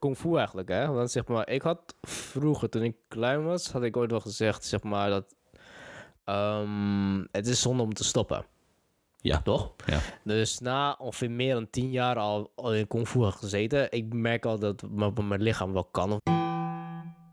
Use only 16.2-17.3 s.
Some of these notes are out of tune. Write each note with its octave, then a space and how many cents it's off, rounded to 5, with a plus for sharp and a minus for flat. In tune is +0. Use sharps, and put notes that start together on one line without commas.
E3 +30 G5 -25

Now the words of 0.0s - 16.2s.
kung fu eigenlijk, hè. Want zeg maar, ik had vroeger, toen ik klein was, had ik ooit wel gezegd, zeg maar, dat um, het is zonde om te stoppen. Ja. Toch? Ja. Dus na ongeveer meer dan tien jaar al, al in kung fu gezeten, ik merk al dat mijn lichaam wel kan of